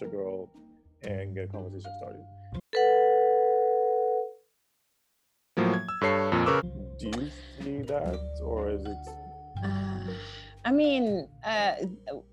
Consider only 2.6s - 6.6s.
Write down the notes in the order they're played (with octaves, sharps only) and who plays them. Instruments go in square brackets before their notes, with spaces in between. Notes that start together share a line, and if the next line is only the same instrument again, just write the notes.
[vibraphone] A4 B4 F#5
[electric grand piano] A2 F3 F#3 A#3
G#6
E6
G2 A4 C#5 C7
F2 A#2
C#3 A#4 B4 C#6 D6 E6